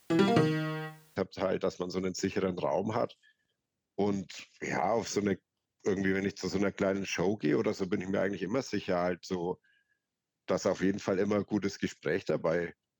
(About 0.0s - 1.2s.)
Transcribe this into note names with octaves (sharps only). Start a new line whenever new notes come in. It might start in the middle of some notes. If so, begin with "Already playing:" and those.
E3
G3
A#3
D#3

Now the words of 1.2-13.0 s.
habt, halt, dass man so einen sicheren Raum hat. Und ja, auf so eine, irgendwie, wenn ich zu so einer kleinen Show gehe oder so, bin ich mir eigentlich immer sicher, halt so, dass auf jeden Fall immer gutes Gespräch dabei